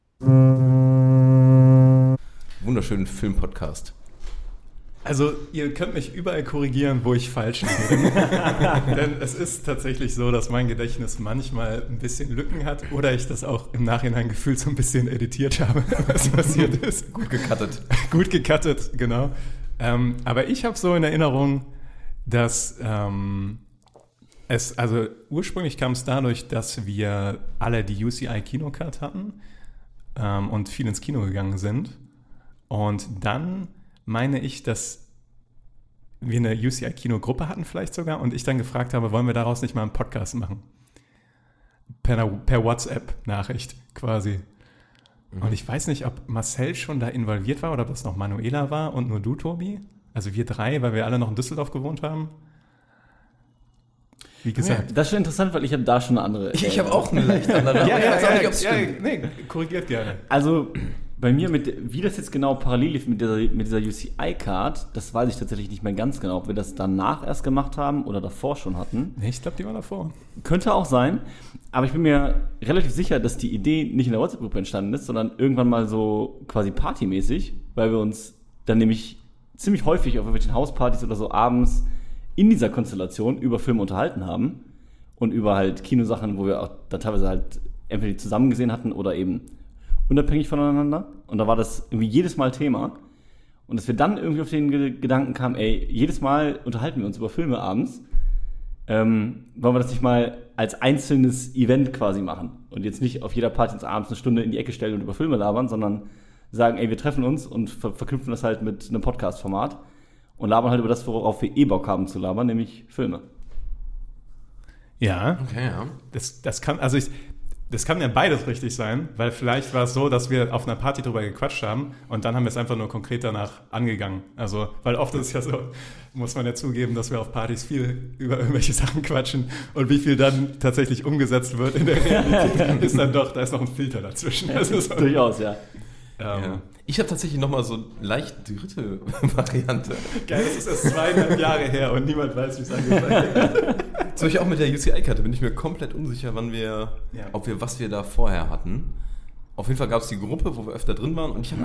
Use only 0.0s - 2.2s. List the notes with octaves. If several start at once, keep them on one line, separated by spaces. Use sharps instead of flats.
C3
C3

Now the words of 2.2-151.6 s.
wunderschönen Film-Podcast? Also, ihr könnt mich überall korrigieren, wo ich falsch liege. Denn es ist tatsächlich so, dass mein Gedächtnis manchmal ein bisschen Lücken hat oder ich das auch im Nachhinein gefühlt so ein bisschen editiert habe, was passiert ist. Gut gecuttet. Gut gecuttet, genau. Ähm, aber ich habe so in Erinnerung, dass ähm, es, also ursprünglich kam es dadurch, dass wir alle die UCI Kinocard hatten ähm, und viel ins Kino gegangen sind. Und dann meine ich, dass wir eine UCI Kinogruppe hatten vielleicht sogar und ich dann gefragt habe, wollen wir daraus nicht mal einen Podcast machen? Per, per WhatsApp-Nachricht quasi. Und ich weiß nicht, ob Marcel schon da involviert war oder ob das noch Manuela war und nur du, Tobi. Also wir drei, weil wir alle noch in Düsseldorf gewohnt haben. Wie gesagt. Das ist schon interessant, weil ich habe da schon eine andere. Ich, ich habe auch eine leicht andere. aber ich weiß auch nicht, stimmt. nee, korrigiert gerne. Also bei mir, mit, wie das jetzt genau parallel lief mit dieser, mit dieser UCI-Card, das weiß ich tatsächlich nicht mehr ganz genau, ob wir das danach erst gemacht haben oder davor schon hatten. Nee, ich glaube, die war davor. Könnte auch sein, aber ich bin mir relativ sicher, dass die Idee nicht in der WhatsApp-Gruppe entstanden ist, sondern irgendwann mal so quasi partymäßig, weil wir uns dann nämlich ziemlich häufig auf irgendwelchen Hauspartys oder so abends in dieser Konstellation über Filme unterhalten haben und über halt Kinosachen, wo wir auch dann teilweise halt entweder die zusammen gesehen hatten oder eben unabhängig voneinander. Und da war das irgendwie jedes Mal Thema. Und dass wir dann irgendwie auf den Ge Gedanken kamen, ey, jedes Mal unterhalten wir uns über Filme abends. Ähm, wollen wir das nicht mal als einzelnes Event quasi machen und jetzt nicht auf jeder Party uns abends eine Stunde in die Ecke stellen und über Filme labern, sondern sagen, ey, wir treffen uns und ver verknüpfen das halt mit einem Podcast-Format und labern halt über das, worauf wir eh Bock haben zu labern, nämlich Filme. Ja, Okay, ja. das, das kann, also ich, das kann ja beides richtig sein, weil vielleicht war es so, dass wir auf einer Party drüber gequatscht haben und dann haben wir es einfach nur konkret danach angegangen. Also, weil oft ist es ja so, muss man ja zugeben, dass wir auf Partys viel über irgendwelche Sachen quatschen und wie viel dann tatsächlich umgesetzt wird in der Realität, ist dann doch, da ist noch ein Filter dazwischen. Also so, Durchaus, ja. Ähm, ja. Ich habe tatsächlich nochmal so leicht dritte Variante. Geil, das ist erst zweieinhalb Jahre her und niemand weiß, wie es angefangen hat. Zum Beispiel auch mit der UCI-Karte bin ich mir komplett unsicher, wann wir, Ja. ob wir, was wir da vorher hatten. Auf jeden Fall gab es die Gruppe, wo wir öfter drin waren und ich habe